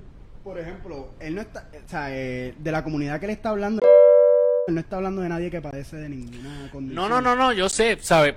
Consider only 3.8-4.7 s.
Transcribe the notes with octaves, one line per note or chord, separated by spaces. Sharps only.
B4 D5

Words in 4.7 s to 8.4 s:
él no está hablando de nadie que padece de ninguna condición. No, no, no, no, yo sé, ¿sabes?